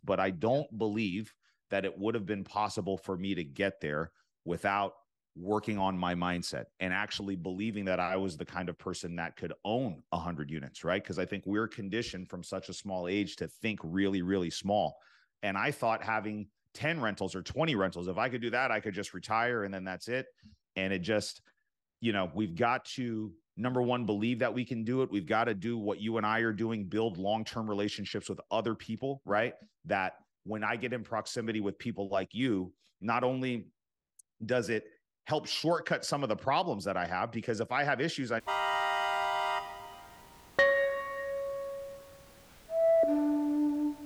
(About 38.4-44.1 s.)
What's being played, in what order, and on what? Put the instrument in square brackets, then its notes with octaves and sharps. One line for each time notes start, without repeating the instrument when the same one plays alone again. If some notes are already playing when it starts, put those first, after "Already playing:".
[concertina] G4 D#5 F5 A#5 B5
[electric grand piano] C#5 A#6
[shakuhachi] E5
D4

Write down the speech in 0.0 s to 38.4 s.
But i don't believe that it would have been possible for me to get there without working on my mindset and actually believing that i was the kind of person that could own 100 units right? Because i think we're conditioned from such a small age to think really really small. And i thought having 10 rentals or 20 rentals. If I could do that, I could just retire and then that's it. And it just, you know, we've got to number one, believe that we can do it. We've got to do what you and I are doing, build long term relationships with other people, right? That when I get in proximity with people like you, not only does it help shortcut some of the problems that I have, because if I have issues, I